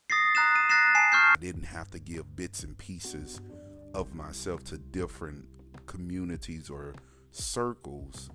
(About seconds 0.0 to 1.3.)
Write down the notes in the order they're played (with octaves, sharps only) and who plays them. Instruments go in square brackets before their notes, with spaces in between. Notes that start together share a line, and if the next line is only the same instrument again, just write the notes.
[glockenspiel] D#6 A6 A#6 C7
A#5 F#6 A6 E7
D#7
F#6 A6 A#6 C7 E7
G#5 A5 C7 E7
C#6 F6 G6 C7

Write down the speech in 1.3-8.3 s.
didn't have to give bits and pieces of myself to different communities or circles,